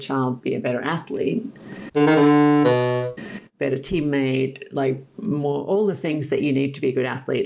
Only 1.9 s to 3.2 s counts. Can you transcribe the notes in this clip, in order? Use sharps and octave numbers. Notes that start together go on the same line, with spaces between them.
D3
D#3
D3
B2